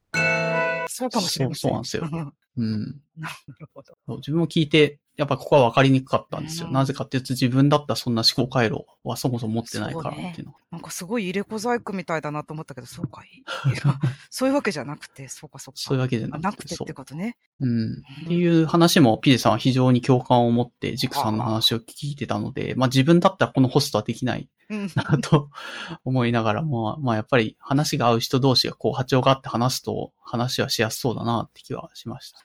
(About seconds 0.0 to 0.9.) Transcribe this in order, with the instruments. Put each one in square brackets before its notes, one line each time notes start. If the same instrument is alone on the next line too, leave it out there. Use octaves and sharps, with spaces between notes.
[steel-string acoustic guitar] E3 A#3 [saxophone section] A3 C4 [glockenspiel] F#6 C#7 E7
[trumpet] B4